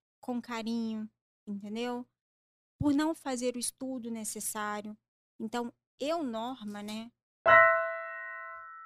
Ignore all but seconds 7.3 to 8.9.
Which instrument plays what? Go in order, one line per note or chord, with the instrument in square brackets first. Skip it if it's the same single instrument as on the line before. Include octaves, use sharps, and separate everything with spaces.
[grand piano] E5 C6 E6 F#6 A#6 B6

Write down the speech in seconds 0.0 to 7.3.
com carinho, entendeu? Por não fazer o estudo necessário. Então, eu, Norma, né,